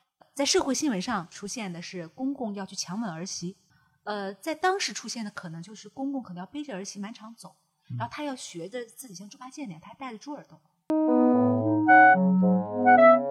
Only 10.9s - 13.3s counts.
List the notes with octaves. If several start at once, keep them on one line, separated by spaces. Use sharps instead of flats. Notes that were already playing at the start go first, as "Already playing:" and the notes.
Already playing: D#4
B3
A2
D#4
C#3 F#5
F#3
G#2
B3
F#5
C#3 E5